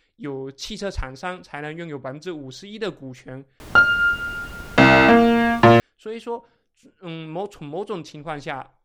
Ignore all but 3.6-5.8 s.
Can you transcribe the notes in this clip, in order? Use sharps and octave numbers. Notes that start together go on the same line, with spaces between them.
F6
C2
A#3
A#2